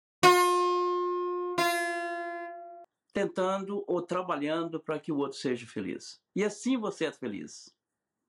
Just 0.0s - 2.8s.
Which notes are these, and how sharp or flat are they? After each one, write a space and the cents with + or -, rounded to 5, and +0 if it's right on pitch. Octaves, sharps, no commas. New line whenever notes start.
F4 +35
F4 -30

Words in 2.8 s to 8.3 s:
tentando ou trabalhando para que o outro seja feliz. E assim você é feliz.